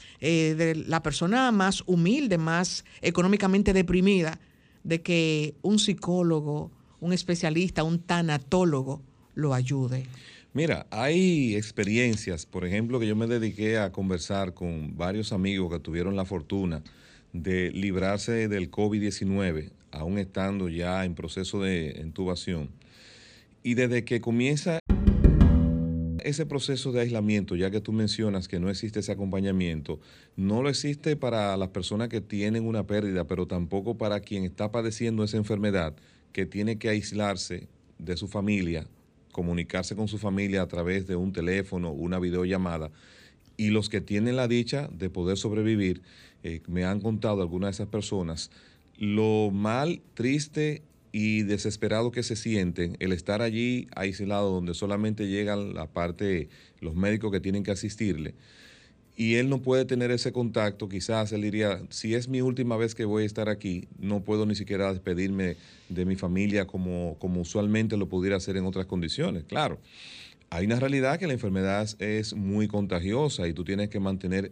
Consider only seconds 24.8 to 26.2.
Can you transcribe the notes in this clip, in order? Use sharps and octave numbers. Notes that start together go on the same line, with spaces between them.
F#3
E3
D#3
E2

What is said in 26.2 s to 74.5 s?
ese proceso de aislamiento, ya que tú mencionas que no existe ese acompañamiento, no lo existe para las personas que tienen una pérdida, pero tampoco para quien está padeciendo esa enfermedad, que tiene que aislarse de su familia, comunicarse con su familia a través de un teléfono, una videollamada. Y los que tienen la dicha de poder sobrevivir, eh, me han contado algunas de esas personas, lo mal, triste y desesperado que se sienten el estar allí aislado donde solamente llegan la parte, los médicos que tienen que asistirle. y él no puede tener ese contacto, quizás él diría, si es mi última vez que voy a estar aquí, no puedo ni siquiera despedirme de mi familia como, como usualmente lo pudiera hacer en otras condiciones, claro hay una realidad que la enfermedad es muy contagiosa y tú tienes que mantener